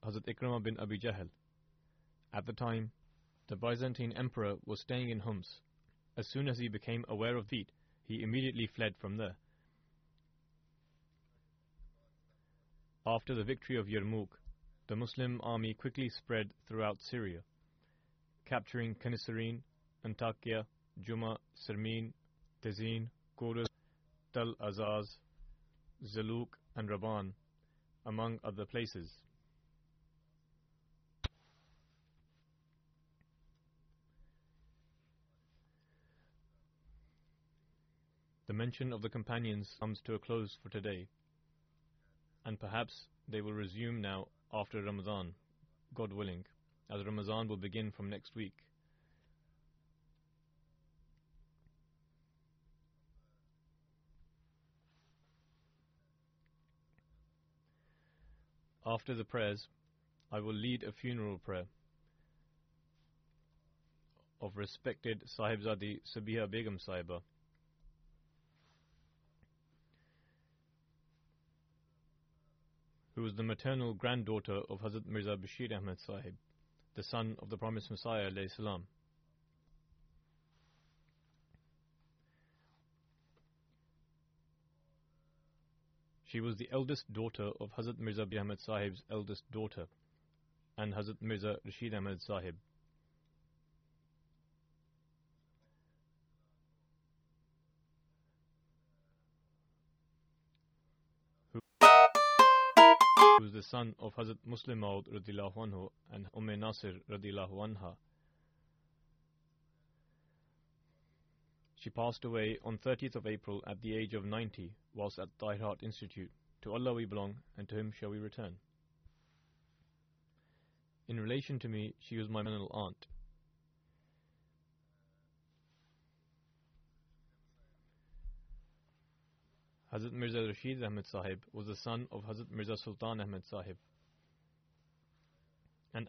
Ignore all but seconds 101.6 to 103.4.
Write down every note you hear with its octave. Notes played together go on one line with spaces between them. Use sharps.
A#4 D#5 E5 F#5
D5
C5
E4 A#4
C6
G#4 C6 D6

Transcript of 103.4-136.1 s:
was the son of Hazrat Musleh Maud radiallahu anhu and Umm Nasir radiallahu anha. She passed away on 30th of April at the age of 90 whilst at Tahir Heart Institute. To Allah we belong, and to Him shall we return. In relation to me, she was my maternal aunt. Hazrat Mirza Rashid Ahmed Sahib was the son of Hazrat Mirza Sultan Ahmed Sahib. And